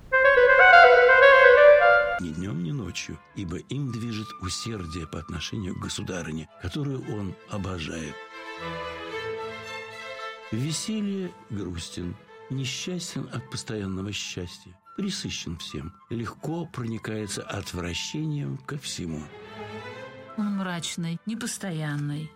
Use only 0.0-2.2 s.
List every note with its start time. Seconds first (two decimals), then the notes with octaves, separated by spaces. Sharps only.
0.13 C5
0.24 C#5
0.37 B4
0.49 C5
0.60 F#5
0.72 F5
0.84 B4
0.97 B4
1.09 C5
1.21 C#5
1.32 C5
1.44 B4
1.57 D5
1.81 F5